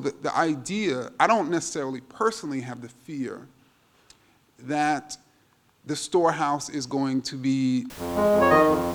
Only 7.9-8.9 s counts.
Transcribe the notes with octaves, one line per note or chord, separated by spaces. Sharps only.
F2
G#3
F2
C#5
D#3 D#5
F2